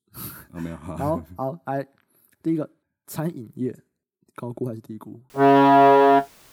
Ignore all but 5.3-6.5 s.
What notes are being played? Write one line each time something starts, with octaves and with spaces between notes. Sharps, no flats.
C#3